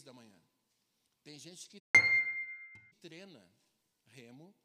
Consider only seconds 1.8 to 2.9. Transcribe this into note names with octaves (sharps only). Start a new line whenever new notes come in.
C7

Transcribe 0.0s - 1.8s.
da manhã. Tem gente que